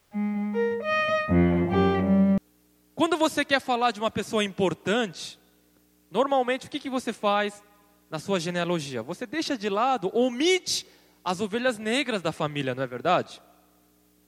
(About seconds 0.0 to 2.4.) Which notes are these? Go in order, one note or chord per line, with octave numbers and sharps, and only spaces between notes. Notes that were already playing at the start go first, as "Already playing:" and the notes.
G#3
A#4
D#5
F2 F3
F#2 G4
G3